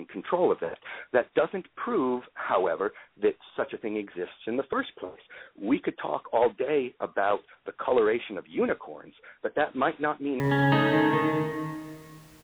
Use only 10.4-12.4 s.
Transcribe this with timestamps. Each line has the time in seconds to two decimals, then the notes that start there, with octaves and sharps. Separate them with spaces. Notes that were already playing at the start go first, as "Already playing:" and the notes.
Already playing: C#3
10.51 C#4
10.72 A3 D#4
10.93 D#3
11.13 D#3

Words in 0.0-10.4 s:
control of it. That doesn't prove, however, that such a thing exists in the first place. We could talk all day about the coloration of unicorns, but that might not mean